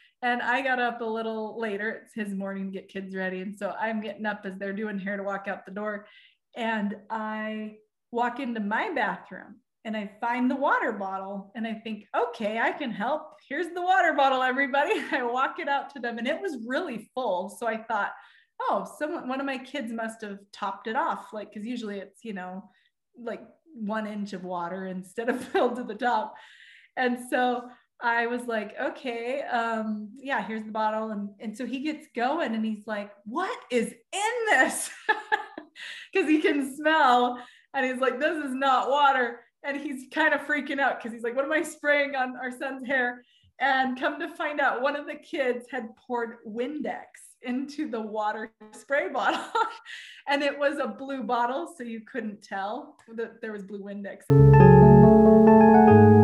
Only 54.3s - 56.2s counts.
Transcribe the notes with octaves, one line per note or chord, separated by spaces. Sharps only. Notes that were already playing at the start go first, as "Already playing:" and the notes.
Already playing: C#3 A4 A5
C#2
A5
F#3 G#4 G#5
A3
A3
A3
A3 A5
G#5
A3
F#5
G#2 G#4 G#5